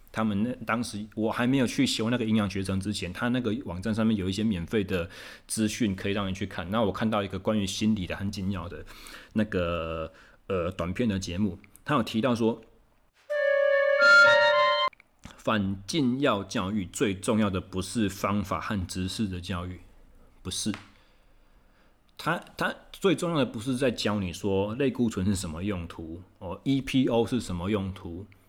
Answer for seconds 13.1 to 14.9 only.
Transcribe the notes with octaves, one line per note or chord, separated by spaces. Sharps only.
C#5 D5
F6
A#5
C6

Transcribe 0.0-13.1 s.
他们那当时我还没有去修那个营养学程之前，他那个网站上面有一些免费的资讯可以让你去看。那我看到一个关于心理的很紧要的那个呃短片的节目，他有提到说，